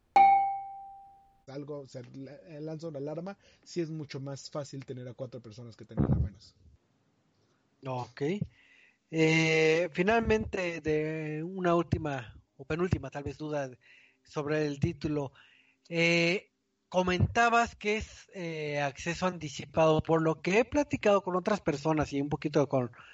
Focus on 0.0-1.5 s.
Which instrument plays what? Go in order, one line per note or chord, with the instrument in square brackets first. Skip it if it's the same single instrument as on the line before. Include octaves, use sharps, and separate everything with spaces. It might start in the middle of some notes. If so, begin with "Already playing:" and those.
[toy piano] G5